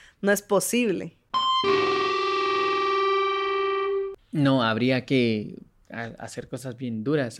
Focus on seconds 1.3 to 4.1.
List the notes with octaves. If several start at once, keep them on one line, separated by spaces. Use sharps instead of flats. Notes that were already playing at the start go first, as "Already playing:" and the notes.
C6
F#4 G4